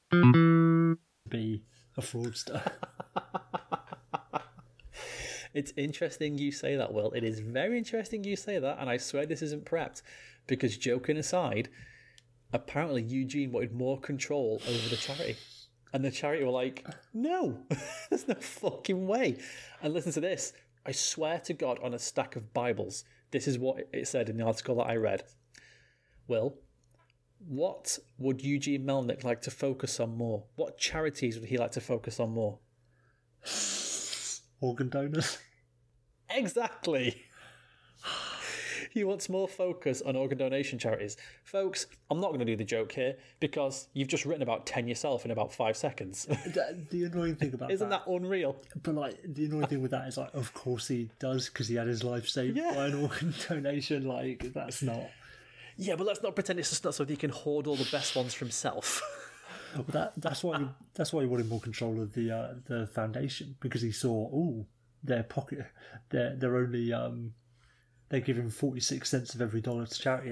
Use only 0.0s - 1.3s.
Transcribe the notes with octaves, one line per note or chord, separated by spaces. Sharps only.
F3
B2
E3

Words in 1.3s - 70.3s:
be a fraudster. It's interesting you say that, Will. It is very interesting you say that, and I swear this isn't prepped, because joking aside, apparently Eugene wanted more control over the charity. And the charity were like, no, there's no fucking way. And listen to this. I swear to God on a stack of Bibles, this is what it said in the article that I read. Will, what would Eugene Melnyk like to focus on more? What charities would he like to focus on more? Organ donors. Exactly. He wants more focus on organ donation charities. Folks, I'm not going to do the joke here because you've just written about 10 yourself in about five seconds. the, the annoying thing about Isn't that, that unreal? but like the annoying thing with that is like, of course he does because he had his life saved Yeah. by an organ donation. Like that's not. Yeah, but let's not pretend it's just not so that he can hoard all the best ones for himself. But that that's why he, that's why he wanted more control of the uh, the foundation because he saw oh their pocket they're they're only um they're giving forty six cents of every dollar to charity.